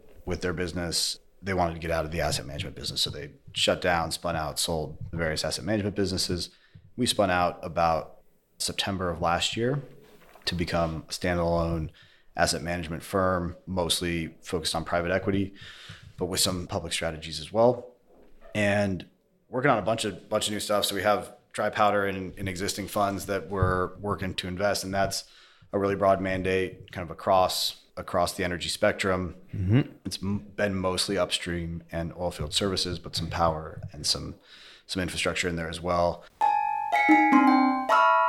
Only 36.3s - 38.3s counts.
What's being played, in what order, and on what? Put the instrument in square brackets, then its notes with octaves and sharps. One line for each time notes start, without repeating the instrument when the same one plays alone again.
[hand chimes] G#5 A5
F5 G#5 B6 C#7
D#4 G#5
C4 D4 C6
G5
E5 A5 B5 C#6 E6 F6